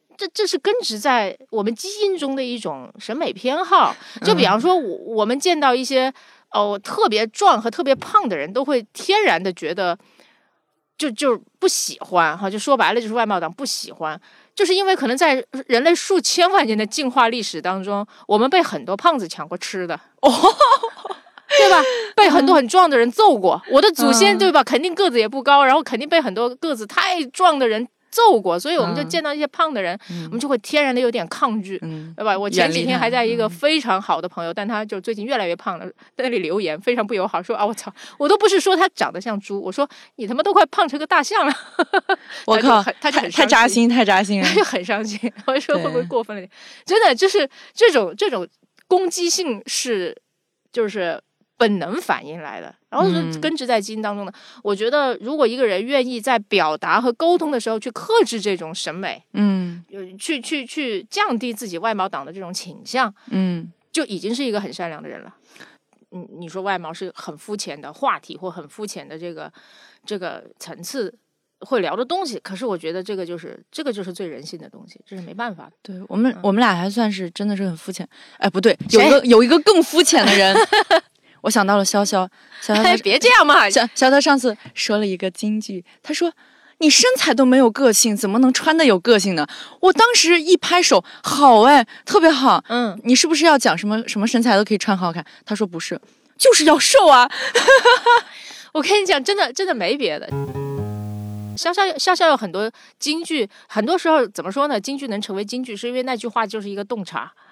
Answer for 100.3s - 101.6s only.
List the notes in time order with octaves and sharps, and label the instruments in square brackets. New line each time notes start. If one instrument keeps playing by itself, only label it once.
[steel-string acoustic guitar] C#3
C3
C#3
G#2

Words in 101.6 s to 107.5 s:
潇潇潇潇有很多金句，很多时候怎么说呢？金句能成为金句，是因为那句话就是一个洞察。